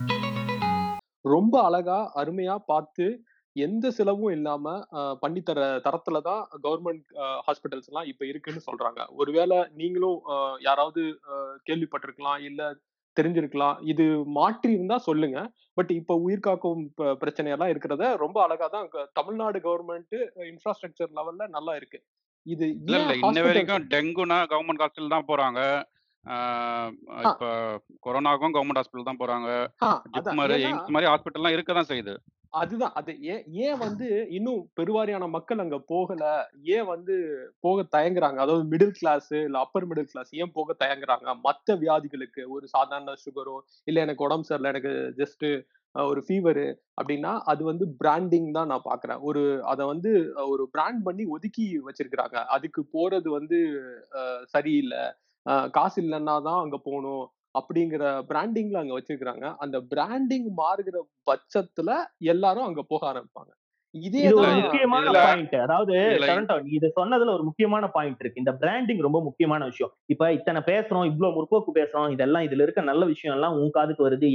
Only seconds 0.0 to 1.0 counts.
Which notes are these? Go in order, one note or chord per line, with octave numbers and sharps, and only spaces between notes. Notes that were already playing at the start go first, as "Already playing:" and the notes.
Already playing: B2
G#3 B4
C#5
B2 C#5
B4
F#2 G#4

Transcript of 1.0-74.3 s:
ரொம்ப அழகா அருமையா பார்த்து எந்த செலவும் இல்லாம பண்ணித்தர தரத்துல தான் கவர்மெண்ட் ஹாஸ்பிட்டல்ஸ் எல்லாம் இப்ப இருக்குன்னு சொல்றாங்க. ஒருவேளை நீங்களும் யாராவது ஆஹ், கேள்விப்பட்டிருக்கலாம் இல்ல தெரிஞ்சிருக்கலாம். இது மாற்றி இருந்தா சொல்லுங்க. பட் இப்ப உயிர் காக்கும் ப- பிரச்சனையெல்லாம் இருக்கிறத ரொம்ப அழகா தான் தமிழ்நாடு கவர்மெண்ட் இன்ஃப்ராஸ்ட்ரக்சர் லெவல்ல நல்லா இருக்கு. இது இல்ல இன்ன வரைக்கும் டெங்குனா கவர்மெண்ட் ஹாஸ்பிட்டல் தான் போறாங்க. இப்ப கொரோனாக்கும் கவர்மெண்ட் ஹாஸ்பிட்டல் தான் போறாங்க. ஜிப்மர் எய்ம்ஸ் மாதிரி ஹாஸ்பிட்டல்லாம் இருக்க தான் செய்யுது. அதுதான். அது ஏன் ஏன் வந்து இன்னும் பெருவாரியான மக்கள் அங்க போகல? ஏன் வந்து போக தயங்குறாங்க? அதாவது மிடில் கிளாஸ் இல்ல அப்பர் மிடில் கிளாஸ் ஏன் போக தயங்குறாங்க? மத்த வியாதிகளுக்கு ஒரு சாதாரண சுகரோ இல்ல எனக்கு உடம்பு சரியில்லை எனக்கு ஜஸ்ட் ஒரு ஃபீவரு அப்படின்னா அது வந்து பிராண்டிங் தான் நான் பாக்குறேன் ஒரு அதை வந்து ஒரு பிராண்ட் பண்ணி ஒதுக்கி வச்சிருக்கிறாங்க. அதுக்கு போறது வந்து சரியில்லை. காசு இல்லைன்னா தான் அங்க போகணும். அப்படிங்கிற பிராண்டிங்ல அங்க வச்சிருக்கிறாங்க. அந்த பிராண்டிங் மாறுகிற பட்சத்துல எல்லாரும் அங்க போக ஆரம்பிப்பாங்க. இதே இது ஒரு முக்கியமான பாயிண்ட் அதாவது இது சொன்னதுல ஒரு முக்கியமான பாயிண்ட் இருக்கு. இந்த பிராண்டிங் ரொம்ப முக்கியமான விஷயம். இப்ப இத்தனை பேசுறோம் இவ்வளவு முற்போக்கு பேசுறோம் இதெல்லாம் இதுல இருக்க நல்ல விஷயம் எல்லாம் உன் காதுக்கு வருது